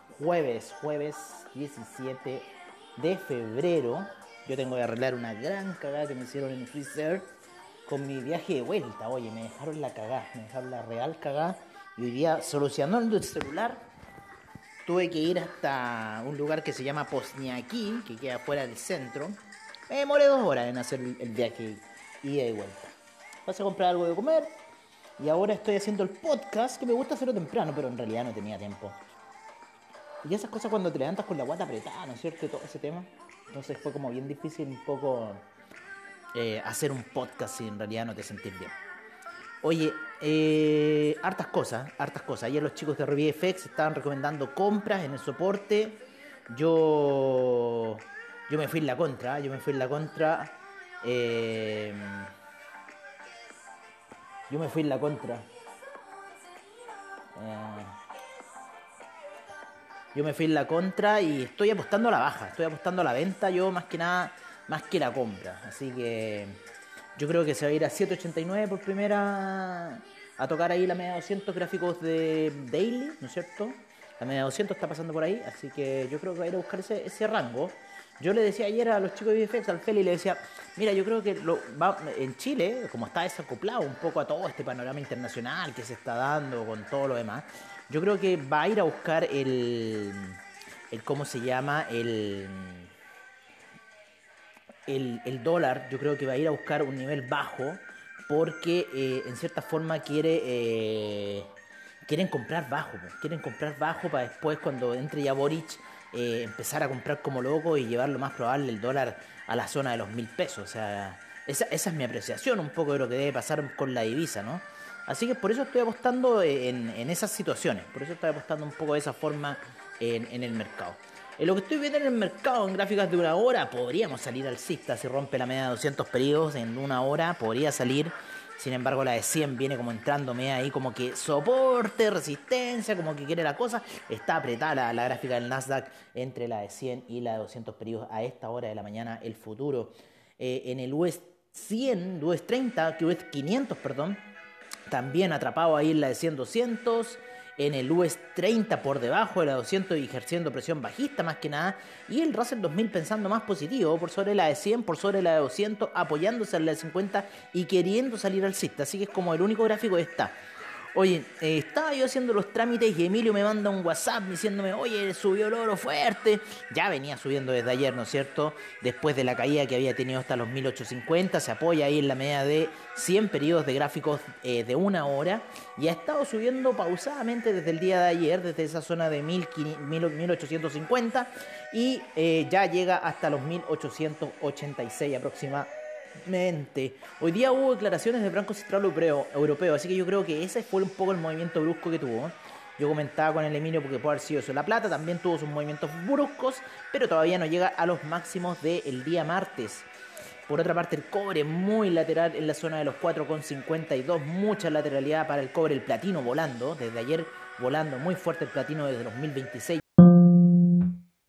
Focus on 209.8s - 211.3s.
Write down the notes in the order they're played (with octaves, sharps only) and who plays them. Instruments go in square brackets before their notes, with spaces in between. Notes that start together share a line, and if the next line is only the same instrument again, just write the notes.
[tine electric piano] F3